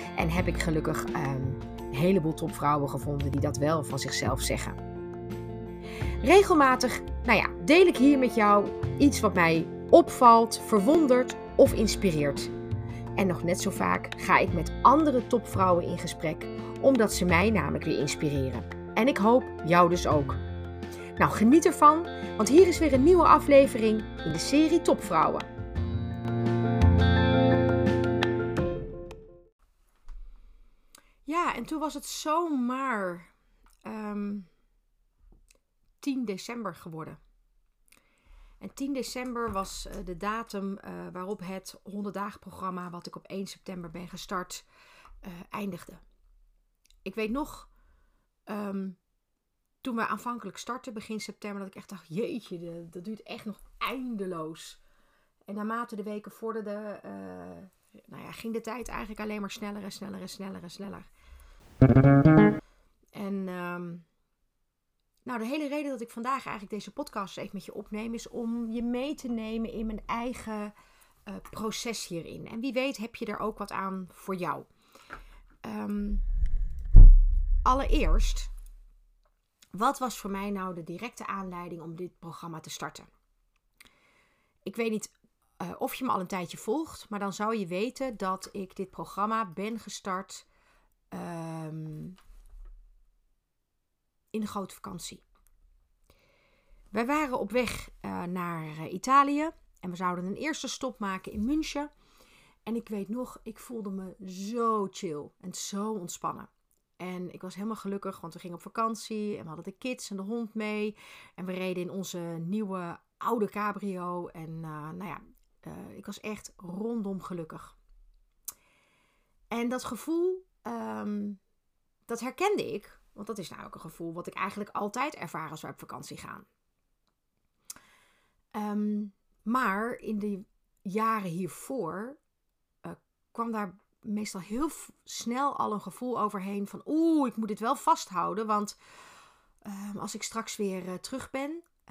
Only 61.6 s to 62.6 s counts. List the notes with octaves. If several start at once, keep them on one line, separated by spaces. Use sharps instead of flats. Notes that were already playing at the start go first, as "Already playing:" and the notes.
C3
A#2
C3
C#3
D#3
G#3